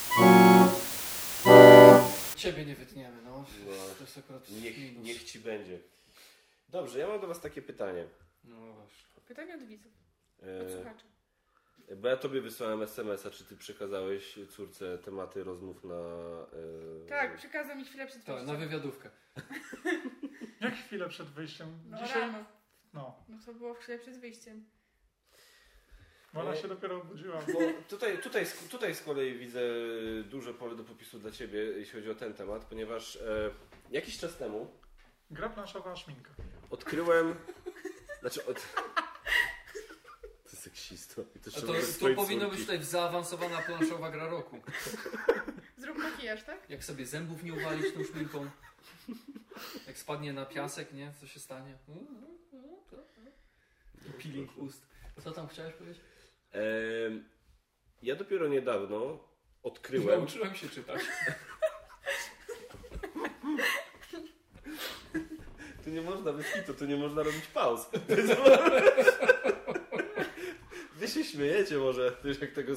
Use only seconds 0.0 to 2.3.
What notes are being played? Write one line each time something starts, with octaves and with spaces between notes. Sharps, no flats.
B5
A#2 F#3 C#4 C#6
B2 G3 B3 D4 B5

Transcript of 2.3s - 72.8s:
ciebie nie wytniemy, no. No. To jest akurat Niech, minus. niech ci będzie. Dobrze, ja mam do Was takie pytanie. No właśnie. Pytanie od widzów, od E, słuchaczy. bo ja Tobie wysłałem SMS-a, czy Ty przekazałeś córce tematy rozmów na. E, Tak, przekazał mi chwilę przed Tak, wyjściem. na wywiadówkę. Jak chwilę przed wyjściem? No Dzisiaj? rano. No, No to było chwilę przed wyjściem. Bo ona się dopiero obudziła. Bo tutaj, tutaj, z- tutaj z kolei widzę duże pole do popisu dla Ciebie, jeśli chodzi o ten temat, ponieważ e, jakiś czas temu Gra planszowa szminka. odkryłem. Znaczy od. Seksisto. To, A trzeba to, to swojej powinno być tutaj zaawansowana planszowa gra roku. Zrób makijaż, tak? Jak sobie zębów nie uwalić tą szminką. Jak spadnie na piasek, nie? Co się stanie? Peeling ust. Co tam chciałeś powiedzieć? Ja dopiero niedawno odkryłem. Nauczyłem się czytać. Tu nie można bez hitu, tu nie można robić pauz. Wy się śmiejecie może, też jak tego